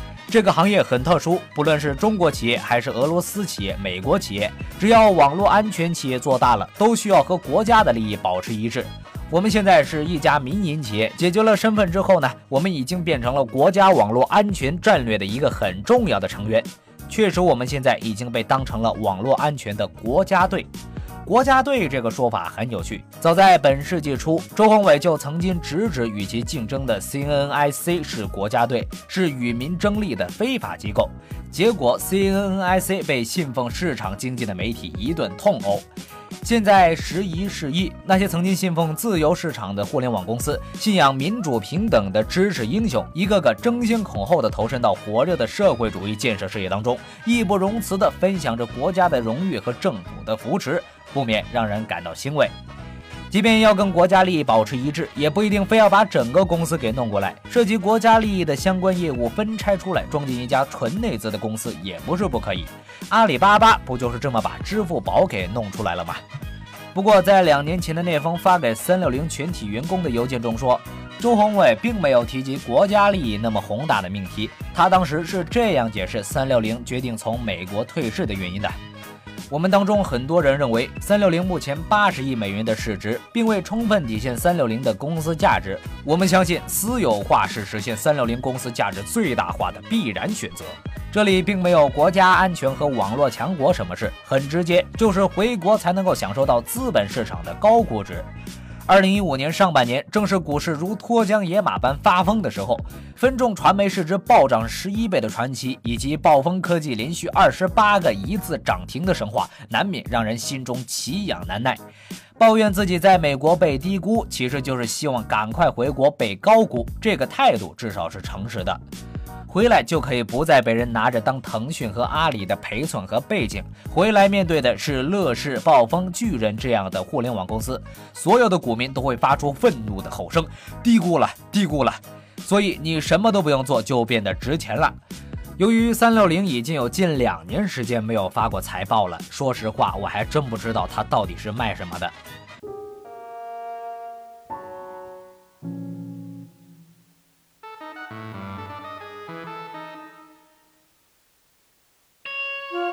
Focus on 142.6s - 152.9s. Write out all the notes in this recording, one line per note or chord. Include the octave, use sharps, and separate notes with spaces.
G4 G#4
A#3
F#3 A5 B5 C#6
A#2 E3 F3 C#4
A4
D#4
F#5
A2
G2
A4
D4
D#5
G#4
E3
A4
D#4
C#5
F4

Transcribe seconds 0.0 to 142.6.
：“这个行业很特殊，不论是中国企业还是俄罗斯企业、美国企业，只要网络安全企业做大了，都需要和国家的利益保持一致。”我们现在是一家民营企业，解决了身份之后呢，我们已经变成了国家网络安全战略的一个很重要的成员。确实，我们现在已经被当成了网络安全的国家队。国家队这个说法很有趣。早在本世纪初，周鸿祎就曾经直指与其竞争的 CNNIC 是国家队，是与民争利的非法机构。结果，CNNIC 被信奉市场经济的媒体一顿痛殴。现在时移世易，那些曾经信奉自由市场的互联网公司，信仰民主平等的知识英雄，一个个争先恐后的投身到火热的社会主义建设事业当中，义不容辞的分享着国家的荣誉和政府的扶持，不免让人感到欣慰。即便要跟国家利益保持一致，也不一定非要把整个公司给弄过来。涉及国家利益的相关业务分拆出来，装进一家纯内资的公司也不是不可以。阿里巴巴不就是这么把支付宝给弄出来了吗？不过，在两年前的那封发给三六零全体员工的邮件中说，周鸿祎并没有提及国家利益那么宏大的命题。他当时是这样解释三六零决定从美国退市的原因的。我们当中很多人认为，三六零目前八十亿美元的市值，并未充分体现三六零的公司价值。我们相信，私有化是实现三六零公司价值最大化的必然选择。这里并没有国家安全和网络强国什么事，很直接，就是回国才能够享受到资本市场的高估值。二零一五年上半年，正是股市如脱缰野马般发疯的时候，分众传媒市值暴涨十一倍的传奇，以及暴风科技连续二十八个一字涨停的神话，难免让人心中奇痒难耐。抱怨自己在美国被低估，其实就是希望赶快回国被高估。这个态度至少是诚实的。回来就可以不再被人拿着当腾讯和阿里的陪衬和背景，回来面对的是乐视、暴风、巨人这样的互联网公司，所有的股民都会发出愤怒的吼声：低估了，低估了！所以你什么都不用做，就变得值钱了。由于三六零已经有近两年时间没有发过财报了，说实话，我还真不知道它到底是卖什么的。